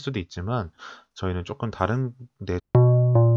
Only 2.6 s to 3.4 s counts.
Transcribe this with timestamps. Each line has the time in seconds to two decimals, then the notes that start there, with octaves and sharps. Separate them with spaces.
2.75 B2
3.15 A#2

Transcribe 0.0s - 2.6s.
수도 있지만 저희는 조금 다른 데